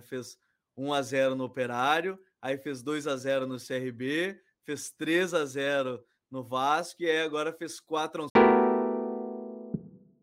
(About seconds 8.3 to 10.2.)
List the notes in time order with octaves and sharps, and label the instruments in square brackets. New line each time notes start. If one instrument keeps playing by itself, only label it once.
[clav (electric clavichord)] A3 B3 E4 F#4 G4 A#4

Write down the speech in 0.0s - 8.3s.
Fez 1 a 0 no Operário, aí fez 2 a 0 no CRB, fez 3 a 0 no Vasco e agora fez 4 a 1.